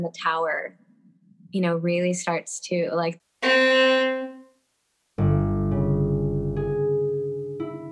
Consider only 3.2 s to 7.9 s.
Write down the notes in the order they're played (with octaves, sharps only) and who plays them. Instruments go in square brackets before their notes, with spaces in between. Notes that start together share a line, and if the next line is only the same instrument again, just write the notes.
[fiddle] C4
[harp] G1
C#3
G#4
E4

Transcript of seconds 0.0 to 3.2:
the tower you know really starts to like